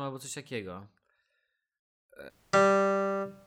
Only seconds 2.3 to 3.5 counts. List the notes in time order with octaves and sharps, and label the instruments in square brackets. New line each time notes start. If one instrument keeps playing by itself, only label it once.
[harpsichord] G3